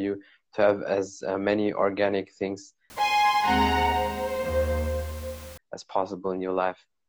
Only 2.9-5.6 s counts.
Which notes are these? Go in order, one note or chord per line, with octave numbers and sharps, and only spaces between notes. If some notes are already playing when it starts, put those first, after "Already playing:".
G#5 C6
D#2 D#3 G#3 C4 F#5 A#5
C5
D#2 D#3 A#3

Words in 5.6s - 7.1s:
as possible in your life.